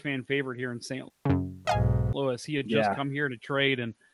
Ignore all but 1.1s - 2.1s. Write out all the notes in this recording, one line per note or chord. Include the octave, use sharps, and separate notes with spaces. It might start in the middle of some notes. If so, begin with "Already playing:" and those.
F#2 C#3
B1 G#2 D#5 F5 G#5